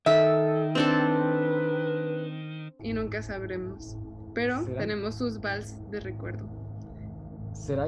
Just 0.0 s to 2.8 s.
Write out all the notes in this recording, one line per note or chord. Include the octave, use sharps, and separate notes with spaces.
D#3 A4 E5
C4 D4 A4 B4